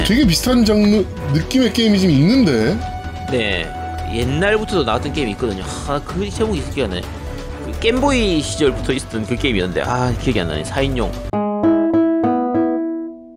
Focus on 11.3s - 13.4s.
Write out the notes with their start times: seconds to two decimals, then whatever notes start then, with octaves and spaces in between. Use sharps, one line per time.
11.33 G#3
11.63 E4
11.94 E4
12.24 B3
12.54 E4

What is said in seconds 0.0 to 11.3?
어, 되게 비슷한 장르, 느낌의 게임이 지금 있는데. 네. 옛날부터도 나왔던 게임이 있거든요. 아그 제목이 기억이 안 나네. 그 게임보이 시절부터 있었던 그 게임이었는데. 아 기억이 안 나네. 4인용.